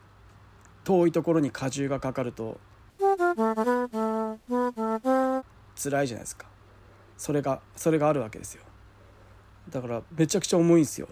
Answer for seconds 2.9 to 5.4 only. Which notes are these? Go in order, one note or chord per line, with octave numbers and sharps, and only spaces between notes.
G4
F4
A3
A3
B3
A3
B3
A3
C4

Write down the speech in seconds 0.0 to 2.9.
遠いところに荷重がかかると